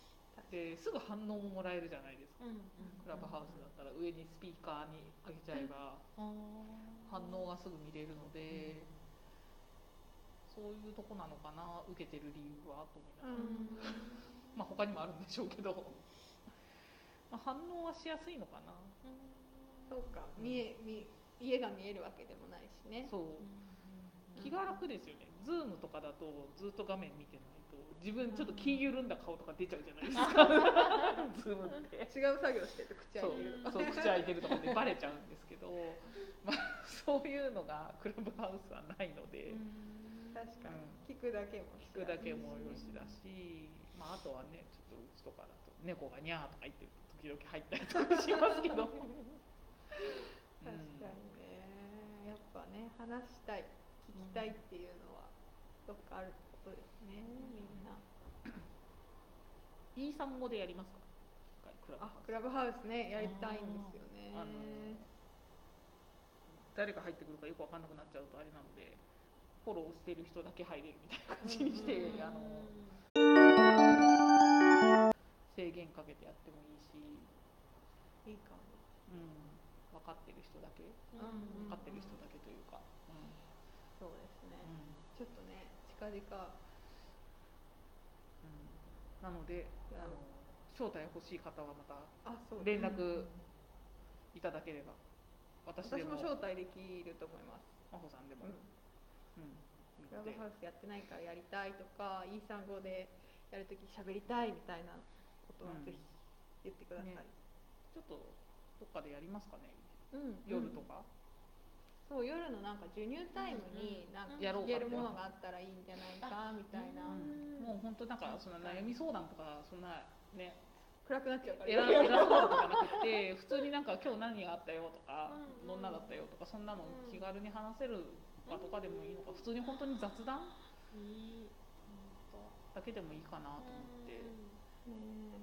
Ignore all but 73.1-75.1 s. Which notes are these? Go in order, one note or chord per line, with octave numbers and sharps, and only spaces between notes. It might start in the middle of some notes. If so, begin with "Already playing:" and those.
D4 A#4
F#4 D#5
A3 E5
D4 F#5
D4 F#5
G5
D4
G5
D4 G#5
F#4
A5
A3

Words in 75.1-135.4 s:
制限かけてやってもいいし、いいかも。うん、分かってる人だけ。うん分かってる人だけというか、そうですね。うん。ちょっとね近々。うん。なのであの招待欲しい方はまた連絡いただければ私でも招待できると思います。真帆さんでも、うん。うんクラブハウスやってないからやりたいとかイーサン語でやるとき喋りたいみたいなことはうん。ぜひ言ってください、ね。ちょっとどっかでやりますかねうん夜とか、そう夜のなんか授乳タイムになんか聞けるものがあったらいいんじゃないかみたいな。うん。もう本当なんかそんな悩み相談とかそんなね。暗くなっちゃうから。偉偉そうとじゃなくて普通になんか今日何があったよとかうん。どんなだったよとかそんなの気軽に話せる場とかでもいいのか普通に本当に雑談だけでもいいかなと思ってね